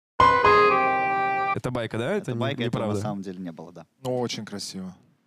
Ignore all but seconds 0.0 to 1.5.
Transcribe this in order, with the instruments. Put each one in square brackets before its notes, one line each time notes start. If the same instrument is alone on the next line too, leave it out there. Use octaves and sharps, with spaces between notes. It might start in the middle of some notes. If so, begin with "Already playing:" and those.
[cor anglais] B4 [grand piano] C6
[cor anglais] G#4 [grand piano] C6
[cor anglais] G4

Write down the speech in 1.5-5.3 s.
Это байка, да? Это не- байка, этого на самом деле не было, да. Ну, очень красиво.